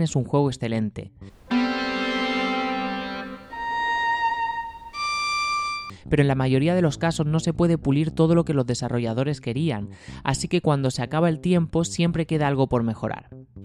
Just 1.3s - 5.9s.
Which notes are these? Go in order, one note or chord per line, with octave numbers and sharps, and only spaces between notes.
G3 B3 C4 A4 C6
A#5
D6